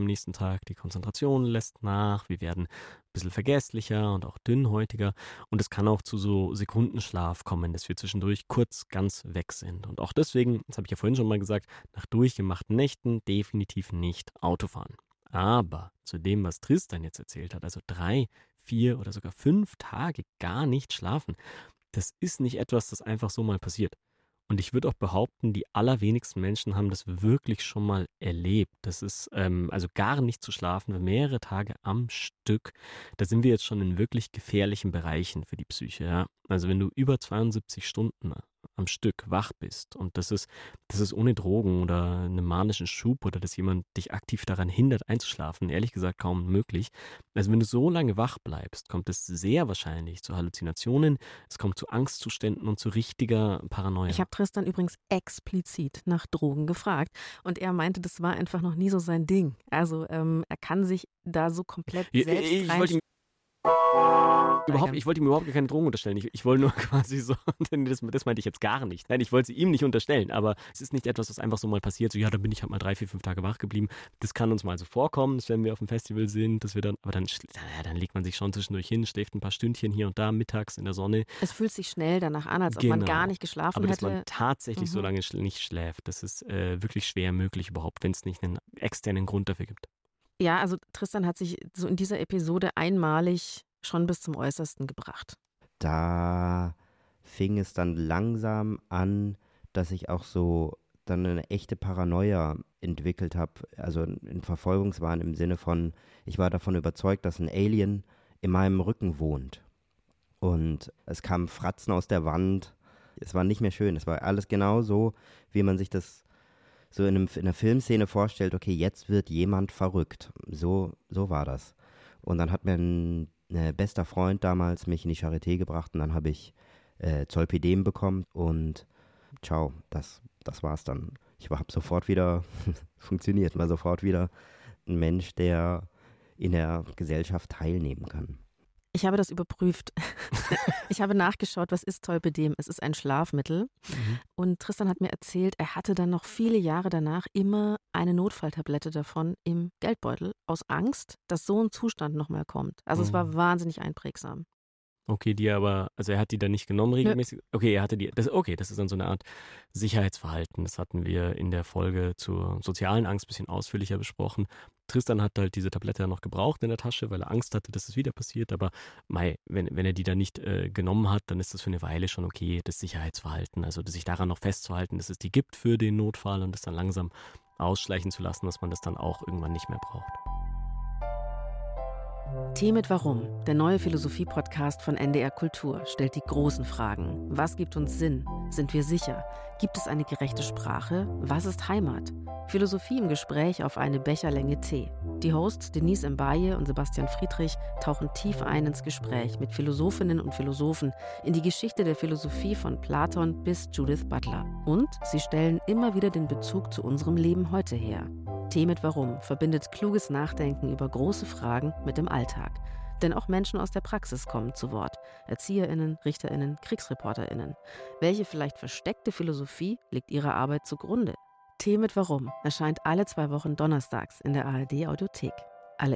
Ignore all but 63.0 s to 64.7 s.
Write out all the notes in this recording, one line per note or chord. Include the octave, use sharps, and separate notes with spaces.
B4 E5 A5 C#6
C3 E3 G#5